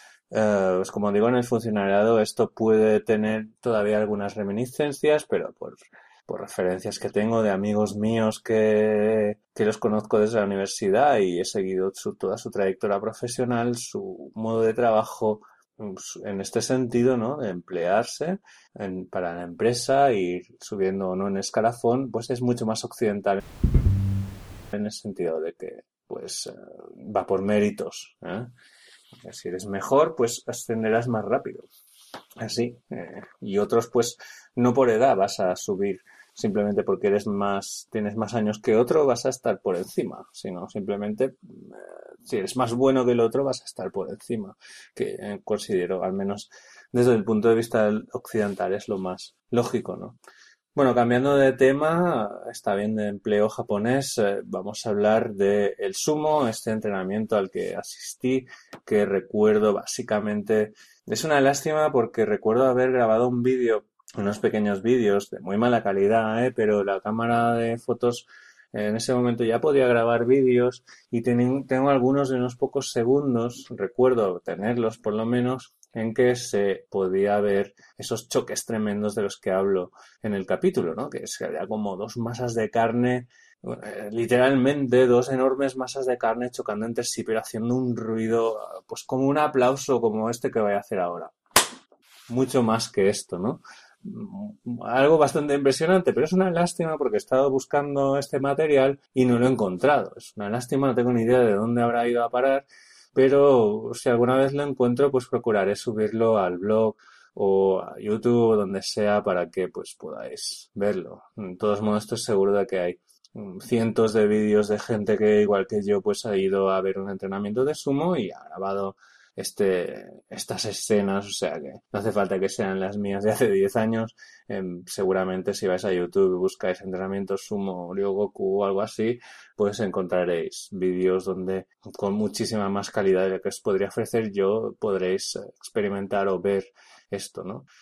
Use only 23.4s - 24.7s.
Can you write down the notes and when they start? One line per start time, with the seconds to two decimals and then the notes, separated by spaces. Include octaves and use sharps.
23.64 C3
23.74 C3
23.85 G2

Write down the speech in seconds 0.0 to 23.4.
Eh, pues como digo, en el funcionariado esto puede tener todavía algunas reminiscencias, pero por, por referencias que tengo de amigos míos que, que los conozco desde la universidad y he seguido su, toda su trayectoria profesional, su modo de trabajo pues, en este sentido, ¿no? De emplearse en, para la empresa, ir subiendo o no en escalafón, pues es mucho más occidental